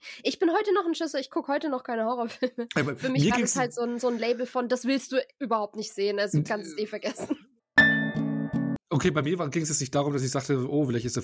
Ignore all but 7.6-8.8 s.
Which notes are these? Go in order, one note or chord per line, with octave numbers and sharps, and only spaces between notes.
D#3 A3 C#4 A6
D#3 A3 C#4
C#3 F3 A#3 C#4